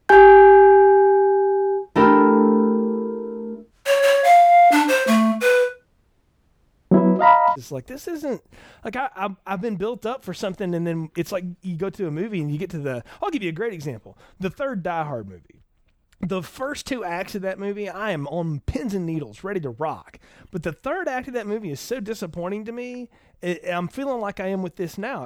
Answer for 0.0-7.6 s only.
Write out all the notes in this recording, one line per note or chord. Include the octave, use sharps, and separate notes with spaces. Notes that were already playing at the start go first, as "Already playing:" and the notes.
G4 G#5 G6
A3 D4 E4 G4 A#4
C#5
C#5
F5
D4
C5
A3
B4
F#3 B3 E4
D#5 F5 A#5 B5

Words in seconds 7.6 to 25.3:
Is like this isn't like I I've, I've been built up for something, and then it's like you go to a movie and you get to the. I'll give you a great example: the third Die Hard movie the first two acts of that movie, I am on pins and needles, ready to rock. But the third act of that movie is so disappointing to me. It, I'm feeling like I am with this now.